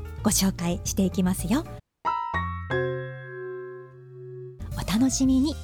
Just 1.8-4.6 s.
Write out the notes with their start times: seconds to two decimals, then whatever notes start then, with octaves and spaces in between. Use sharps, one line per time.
2.05 A#5 B5 E6
2.34 F2 C#6 A#6
2.70 C3 F#4 C5 G#6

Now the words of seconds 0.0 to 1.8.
ご紹介していきますよ。